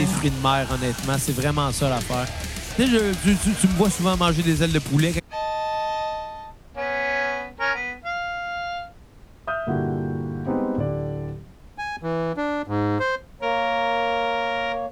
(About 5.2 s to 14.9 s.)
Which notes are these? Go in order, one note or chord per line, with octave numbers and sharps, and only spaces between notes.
D#5 A5
B3 C#4
C#4 A#4
B3
F5
E5 D#6 F6 G6
G2 A#2 D3 E4 F#4 G4
G3 G#3 B3 C4 D#4 G4
D1 D3 G4 D5
G#5
E3
D4
G#2
C5
A#3 A#4 C#5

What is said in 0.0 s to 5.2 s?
des fruits de mer, honnêtement. C'est vraiment ça l'affaire. Tu sais, je- tu, tu- tu me vois souvent manger des ailes de poulet quand